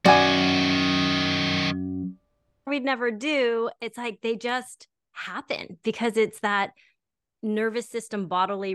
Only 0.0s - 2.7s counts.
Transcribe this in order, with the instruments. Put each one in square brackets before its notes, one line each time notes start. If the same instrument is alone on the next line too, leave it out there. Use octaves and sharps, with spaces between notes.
[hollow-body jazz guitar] F#2 [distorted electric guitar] D#3 F#4 [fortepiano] D5 G#5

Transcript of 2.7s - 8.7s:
we'd never do, it's like they just happen because it's that nervous system bodily